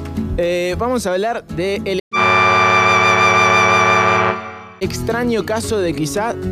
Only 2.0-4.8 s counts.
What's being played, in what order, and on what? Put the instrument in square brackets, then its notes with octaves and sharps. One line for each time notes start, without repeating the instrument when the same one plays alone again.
[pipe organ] F#2 A2 [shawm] D6